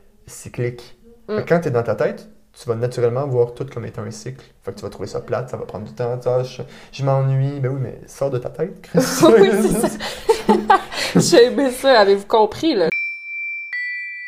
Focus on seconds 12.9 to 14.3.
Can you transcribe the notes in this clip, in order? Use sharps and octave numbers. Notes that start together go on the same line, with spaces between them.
D7
B6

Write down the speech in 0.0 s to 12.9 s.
cyclique. Mm. Quand tu es dans ta tête, tu vas naturellement voir tout comme étant un cycle. Fait que tu vas trouver ça plate, ça va prendre du temps. Ah, je, je m'ennuie. Ben oui, mais sors de ta tête, Chris. Oui, c'est ça. J'ai aimé ça, avez-vous compris, là?